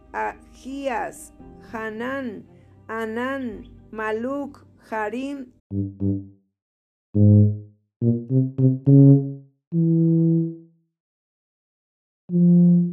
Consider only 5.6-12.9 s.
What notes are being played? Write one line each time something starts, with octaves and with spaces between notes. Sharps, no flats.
G2
G2
G#2
A#2
C3
C3
C#3
E3
F3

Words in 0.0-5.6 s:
Agías, Hanán, Anán, Maluk, Harim